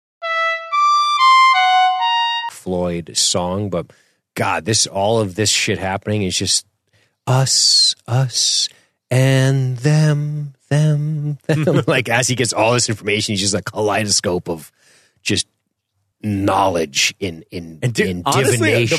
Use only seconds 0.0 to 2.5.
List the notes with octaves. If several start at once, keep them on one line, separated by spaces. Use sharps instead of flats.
E5
D6
C6
F#5
A#5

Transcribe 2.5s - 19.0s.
Floyd song, but God, this all of this shit happening is just us, us, and them, them, them. like as he gets all this information, he's just a kaleidoscope of just knowledge in in And dude, in honestly, divination.